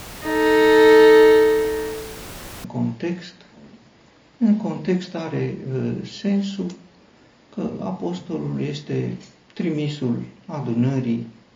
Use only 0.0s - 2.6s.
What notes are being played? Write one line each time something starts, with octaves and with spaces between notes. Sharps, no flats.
D#4 A4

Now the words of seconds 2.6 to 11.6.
context? În context are sensul că apostolul este trimisul adunării